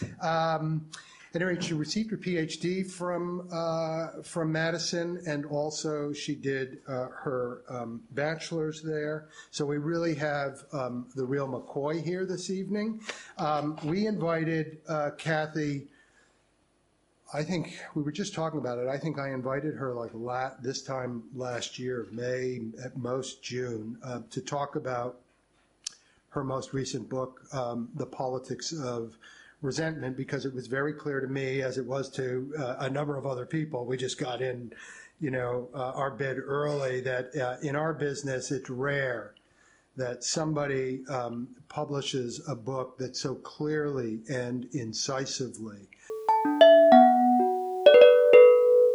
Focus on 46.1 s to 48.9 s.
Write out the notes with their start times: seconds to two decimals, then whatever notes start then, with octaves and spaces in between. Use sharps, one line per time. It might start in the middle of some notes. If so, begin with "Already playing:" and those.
Already playing: A4
46.29 A5
46.45 D4
46.61 E5
46.92 B3 F#5
47.40 F#4
47.86 A4 D5
47.94 B4
48.01 D5
48.33 A4 B4